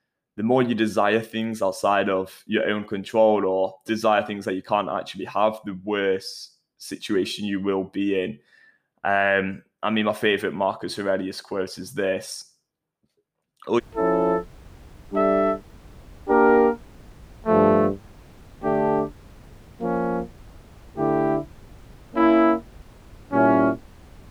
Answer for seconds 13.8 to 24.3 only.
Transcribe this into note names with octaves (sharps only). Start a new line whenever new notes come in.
F3 C#4 E4 A4
G3 D4 A4 E5
A#3 D4 G4 A#4
G2 F3 A3
D3 A3 D4 G4
F3 A#3 C#4
D3 A3 E4 G4
A#3 C#4 E4
A#2 G3 C#4 E4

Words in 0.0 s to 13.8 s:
the more you desire things outside of your own control or desire things that you can't actually have, the worse situation you will be in. Um, I mean, my favorite Marcus Aurelius quote is this All